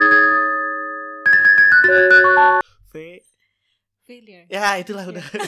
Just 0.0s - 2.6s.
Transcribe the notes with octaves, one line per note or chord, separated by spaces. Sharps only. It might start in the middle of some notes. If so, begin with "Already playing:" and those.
Already playing: D#4 G#4 C#5 D#6 G#6 A6
G#6
G#6
A6
G#6
G#6
F#6
F#4 C#5 A6
G#6
F#6
C#6
A5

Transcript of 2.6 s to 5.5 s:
Fa- Failure. Ya itulah udah